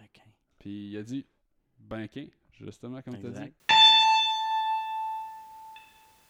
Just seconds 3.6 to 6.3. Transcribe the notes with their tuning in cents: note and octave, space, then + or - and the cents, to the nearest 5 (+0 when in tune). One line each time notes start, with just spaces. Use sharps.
A5 +5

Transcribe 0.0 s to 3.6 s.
Puis il a dit, ben qu'un, justement, comme tu as dit.